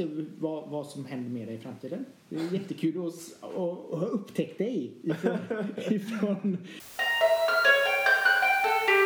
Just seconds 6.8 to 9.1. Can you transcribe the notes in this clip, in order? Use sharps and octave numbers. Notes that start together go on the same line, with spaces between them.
A#5
E5
F6
C#5
G5
G6
F#6
G5
A4
G4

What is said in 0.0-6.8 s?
se vad, vad som händer med dig i framtiden. Det är jättekul att, ha upptäckt dig ifrån, ifrån,